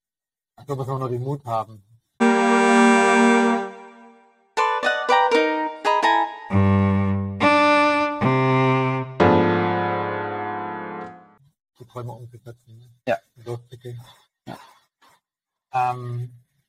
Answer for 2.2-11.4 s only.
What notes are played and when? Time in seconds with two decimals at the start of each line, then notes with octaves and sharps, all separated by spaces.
2.21 G3 A#3
4.57 A4 B4 D5 C6
4.83 D5 D#5 F#5
5.09 B4 D5 G5 A#5
5.31 D#4 A#4
5.85 G#4 D#5 A#5 B5
6.02 E4 A4 G#5 A#5
6.51 G2
7.40 D4
8.21 C3
9.20 G#2 F3 A3 B3 D4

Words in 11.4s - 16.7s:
die Träume umzusetzen. Ne? Ja. ja. Ähm,